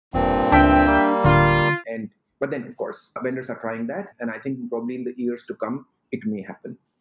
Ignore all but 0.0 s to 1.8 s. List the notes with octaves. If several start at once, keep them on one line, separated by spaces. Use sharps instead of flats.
E1 G2 A#2 C4
C#2 D4 E5 G5
G3 A#3
D1 D3 F4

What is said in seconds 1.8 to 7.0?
And but then of course vendors are trying that and i think probably in the years to come it may happen